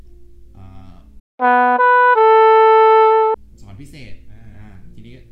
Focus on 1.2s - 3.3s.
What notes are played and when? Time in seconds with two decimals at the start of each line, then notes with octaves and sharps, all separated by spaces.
1.41 B3
1.79 B4
2.16 A4